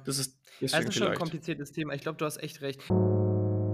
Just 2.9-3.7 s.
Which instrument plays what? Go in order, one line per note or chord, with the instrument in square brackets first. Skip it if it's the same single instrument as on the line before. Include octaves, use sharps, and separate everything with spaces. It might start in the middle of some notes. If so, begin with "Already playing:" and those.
Already playing: [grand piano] G#2 F#3 A3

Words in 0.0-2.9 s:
Das ist Das ist schon ein kompliziertes Thema. Ich glaube, du hast echt recht.